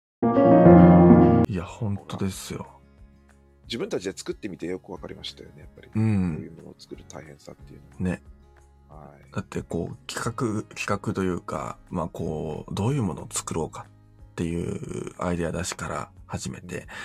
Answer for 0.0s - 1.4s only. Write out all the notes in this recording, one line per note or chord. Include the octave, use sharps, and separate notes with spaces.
A#2 A#3
C#4
F3
D#4
F2 F4
D#3
A#2